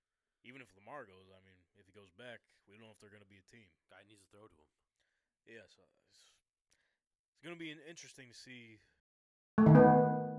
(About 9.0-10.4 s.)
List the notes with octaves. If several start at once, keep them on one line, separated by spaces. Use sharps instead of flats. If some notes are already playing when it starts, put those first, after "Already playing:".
A3
D#3
B3